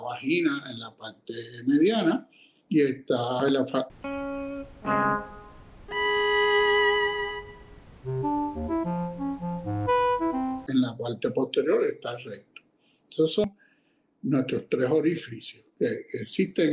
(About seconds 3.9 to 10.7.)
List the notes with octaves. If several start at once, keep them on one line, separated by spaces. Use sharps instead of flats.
C#4
G2 C#3 G#3 C4
G#4 B5
C3
D4
D#2
E4
F3
C#4
F3
G#2
B4
E4
C4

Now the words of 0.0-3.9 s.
vagina en la parte mediana y está en la,